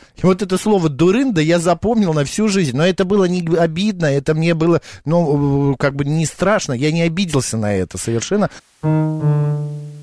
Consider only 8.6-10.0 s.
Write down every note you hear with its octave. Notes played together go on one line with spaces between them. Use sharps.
D#3
D3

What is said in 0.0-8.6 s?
И вот это слово дурында я запомнил на всю жизнь. Но это было не обидно, это мне было, ну, как бы не страшно. Я не обиделся на это совершенно.